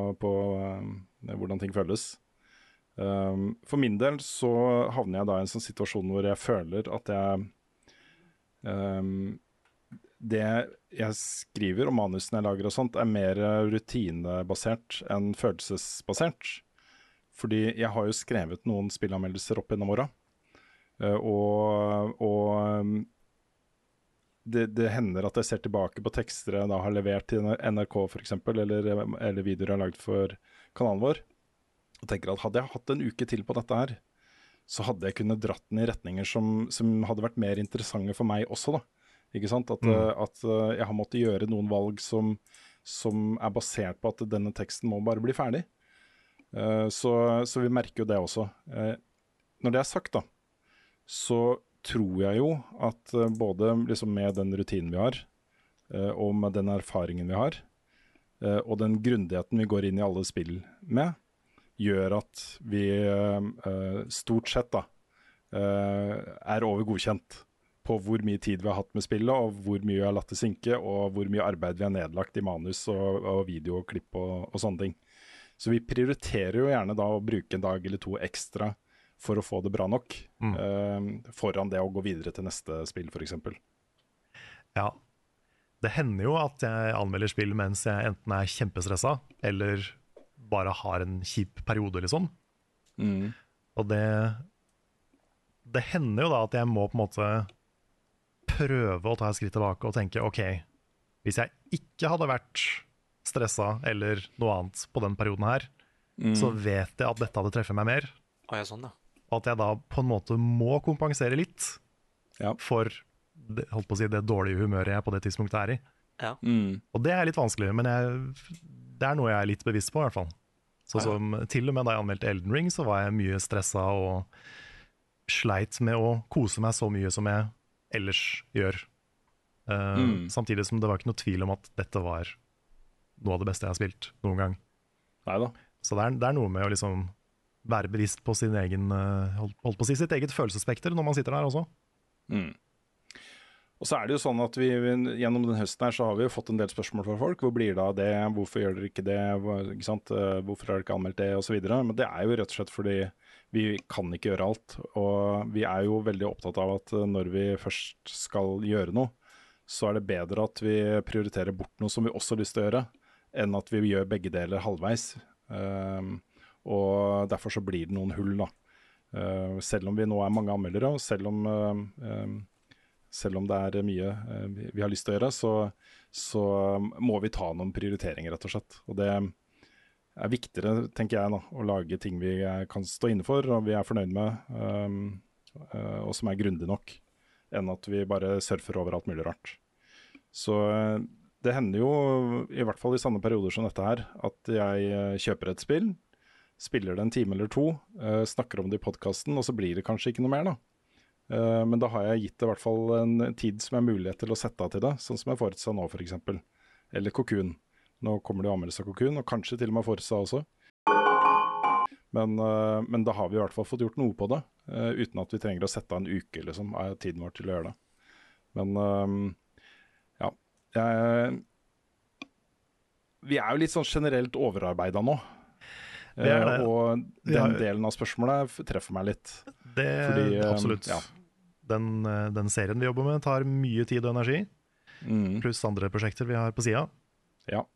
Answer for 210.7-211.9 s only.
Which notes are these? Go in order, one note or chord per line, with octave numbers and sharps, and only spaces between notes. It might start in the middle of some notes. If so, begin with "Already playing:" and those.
D#4 G#4 C5 A5 C#6
G#5 C6
C6
A5 C#6
G#5 C6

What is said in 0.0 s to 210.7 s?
på uh, hvordan ting føles. Um, for min del så havner jeg da i en sånn situasjon hvor jeg føler at jeg um, Det jeg skriver og manusene jeg lager og sånt, er mer rutinebasert enn følelsesbasert. Fordi jeg har jo skrevet noen spillanmeldelser opp gjennom åra. Uh, og, og det, det, hender at jeg ser tilbake på tekster jeg da har levert til NRK f.eks., eller, eller videoer jeg har lagd for kanalen vår og tenker at hadde jeg hatt en uke til på dette her, så hadde jeg kunnet dratt den i retninger som, som hadde vært mer interessante for meg også, da. Ikke sant? At, mm. uh, at uh, jeg har måttet gjøre noen valg som, som, er basert på at denne teksten må bare bli ferdig. Uh, så, så, vi merker jo det også. når det er sagt, da, så tror jeg jo at både liksom med den rutinen vi har, og med den erfaringen vi har, og den grundigheten vi går inn i alle spill med, gjør at vi stort sett da er over godkjent på hvor mye tid vi har hatt med spillet, og hvor mye vi har latt det synke, og hvor mye arbeid vi har nedlagt i manus og, og video og klipp og, og, sånne ting. Så vi prioriterer jo gjerne da å bruke en dag eller to ekstra for å få det bra nok, mm. uh, foran det å gå videre til neste spill, f.eks. Ja. Det hender jo at jeg anmelder spill mens jeg enten er kjempestressa eller bare har en kjip periode, liksom. Mm. Og det Det hender jo da at jeg må på en måte prøve å ta et skritt tilbake og tenke OK, hvis jeg ikke hadde vært stressa eller noe annet på den perioden her, mm. så vet jeg at dette hadde treffet meg mer. Og jeg sånn, ja. At jeg da på en måte må kompensere litt ja. for det, holdt på å si, det dårlige humøret jeg på det tidspunktet er i. Ja. Mm. Og det er litt vanskelig, men jeg, det er noe jeg er litt bevisst på, i hvert fall. Så som Til og med da jeg anmeldte Elden Ring, så var jeg mye stressa og sleit med å kose meg så mye som jeg ellers gjør. Uh, mm. Samtidig som det var ikke noe tvil om at dette var noe av det beste jeg har spilt noen gang. Neida. Så det er, det er, noe med å liksom være bevisst på sin egen uh, holdt, på å si sitt eget følelsesspekter når man sitter der også. Mm. Og så er det jo sånn at vi gjennom den høsten her så har vi jo fått en del spørsmål fra folk. Hvor blir det av det, hvorfor gjør dere ikke det, ikke sant? Eh, hvorfor har dere ikke anmeldt det, osv. Men det er jo rett og slett fordi vi kan ikke gjøre alt. Og vi er jo veldig opptatt av at eh, når vi først skal gjøre noe, så er det bedre at vi prioriterer bort noe som vi også har lyst til å gjøre, enn at vi gjør begge deler halvveis. Um, og derfor så blir det noen hull, da. Uh, selv om vi nå er mange anmeldere, og selv om um, selv om det er mye uh, vi har lyst til å gjøre, så, så, må vi ta noen prioriteringer, rett og slett. Og det er viktigere, tenker jeg, da, å lage ting vi kan stå inne for og vi er fornøyd med, um, og som er grundig nok, enn at vi bare surfer over alt mulig rart. Så det hender jo, i hvert fall i sanne perioder som dette her, at jeg kjøper et spill, spiller det en time eller to, uh, snakker om det i podkasten, og så blir det kanskje ikke noe mer, da. Uh, men da har jeg gitt det i hvert fall en tid som er mulighet til å sette av til det, sånn som jeg forutsa nå f.eks. Eller Kokun. Nå kommer det jo anmeldelse av Kokun, og kanskje til og med forutsa også.